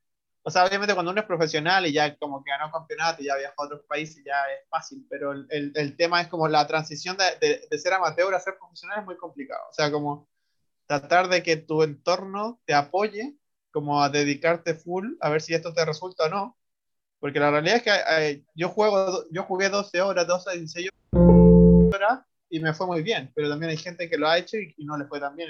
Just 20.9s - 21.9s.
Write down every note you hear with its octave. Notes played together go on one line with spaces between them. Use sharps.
B1 F3
A4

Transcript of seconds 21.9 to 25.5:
horas y me fue muy bien, pero también hay gente que lo ha hecho y, y no le fue tan bien.